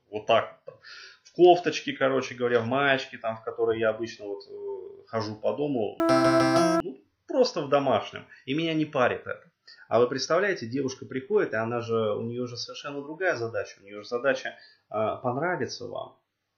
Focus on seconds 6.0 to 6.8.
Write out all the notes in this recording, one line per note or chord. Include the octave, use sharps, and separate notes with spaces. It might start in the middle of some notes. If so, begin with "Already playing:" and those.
Already playing: E4
C3
C3
C3
F3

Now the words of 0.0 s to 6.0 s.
вот так кофточке, короче говоря, в маечке, там, в которой я обычно вот э, хожу по дому,